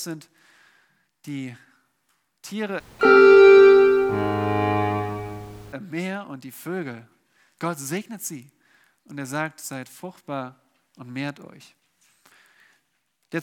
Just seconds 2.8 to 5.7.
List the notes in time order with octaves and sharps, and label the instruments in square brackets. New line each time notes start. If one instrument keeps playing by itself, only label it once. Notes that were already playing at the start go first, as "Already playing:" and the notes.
[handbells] C4 A4 F6 [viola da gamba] G4
[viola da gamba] G#2